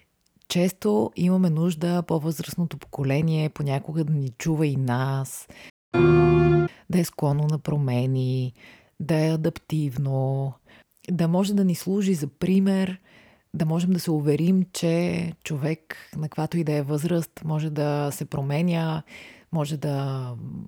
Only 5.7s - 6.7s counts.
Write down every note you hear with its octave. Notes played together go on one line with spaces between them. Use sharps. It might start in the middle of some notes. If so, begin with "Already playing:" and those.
D#2 B2 F4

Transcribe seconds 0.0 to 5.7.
често имаме нужда по-възрастното поколение понякога да ни чува и нас,